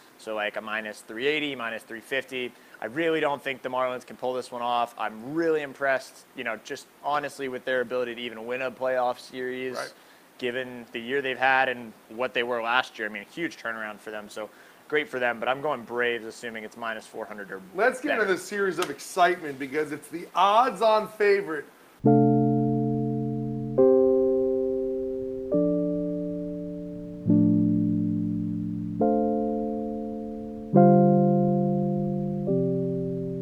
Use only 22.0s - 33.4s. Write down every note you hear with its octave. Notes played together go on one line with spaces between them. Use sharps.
C3 A3 D4 A4 F5
C4 G4 C5
F3 D4 A4 D5
A2 F3 A3 D4
A3 D4 A4 C5 F5
D3 G3 F4 C5 F5
C3 F3 C4 G4 D5